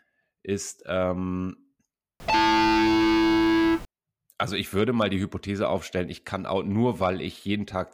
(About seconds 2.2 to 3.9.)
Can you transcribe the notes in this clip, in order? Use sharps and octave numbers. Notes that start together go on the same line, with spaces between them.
E4 A5